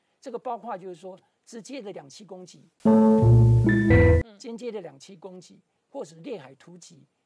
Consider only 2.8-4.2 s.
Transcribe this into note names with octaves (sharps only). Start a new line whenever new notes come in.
A3 A4 C#5 A5
C2 A#2
G#3 E4 A6
G1 E2 G#2 B4 B6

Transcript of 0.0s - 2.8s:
这个包括就是说。直接的两栖攻击，